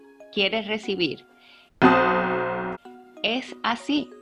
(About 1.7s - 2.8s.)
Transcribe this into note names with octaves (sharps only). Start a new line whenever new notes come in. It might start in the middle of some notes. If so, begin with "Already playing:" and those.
B1 C4 F#4 C5 A5 D#6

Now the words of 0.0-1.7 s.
quiere recibir.